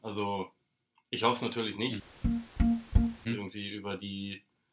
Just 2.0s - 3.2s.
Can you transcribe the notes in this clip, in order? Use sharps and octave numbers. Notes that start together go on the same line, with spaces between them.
A#3
A#3
A#3